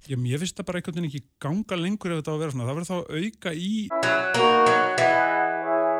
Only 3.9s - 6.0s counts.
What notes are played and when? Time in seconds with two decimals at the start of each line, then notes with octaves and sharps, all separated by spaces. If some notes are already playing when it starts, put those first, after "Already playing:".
Already playing: C#4 E4 B4 E5
4.03 F#3
4.34 A#3 B3 D#4 F#4 A#4
4.66 F#3
4.98 E3 E4 G#4 B4 D#5 F#5
5.62 E4 G#4 C#5 E5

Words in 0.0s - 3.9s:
Já, ég finnst það bara einhvern veginn ekki ganga lengur ef þetta á að vera svona. Það verður þá auka í